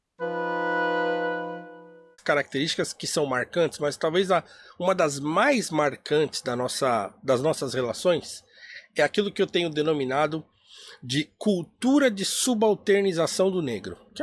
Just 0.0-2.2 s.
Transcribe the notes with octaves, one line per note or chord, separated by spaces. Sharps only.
F3 D#4 B4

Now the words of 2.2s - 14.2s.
características que são marcantes, mas talvez a, uma das mais marcantes da nossa, das nossas relações é aquilo que eu tenho denominado de cultura de subalternização do negro. Que